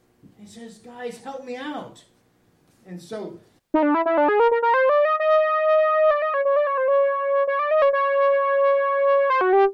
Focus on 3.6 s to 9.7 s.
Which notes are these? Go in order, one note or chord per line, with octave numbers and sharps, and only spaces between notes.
D#4
D4
E4
E4
D4
G#4
A#4
A#4
A#4
C5
D5
D#5
D#5
D5
D#5
C#5
C#5
D5
C#5
C5
C#5
C#5
D5
D#5
C#5
C#5
C5
F#4
G4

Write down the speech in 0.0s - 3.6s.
he says, Guys, help me out. And so